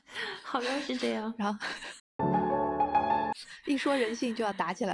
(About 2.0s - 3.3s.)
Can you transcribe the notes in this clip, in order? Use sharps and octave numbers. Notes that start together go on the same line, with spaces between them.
D2 D3 F#3 A5
G#5
C#5
C#5
G#5
G#5
A5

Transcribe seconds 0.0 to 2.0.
好像是这样。然后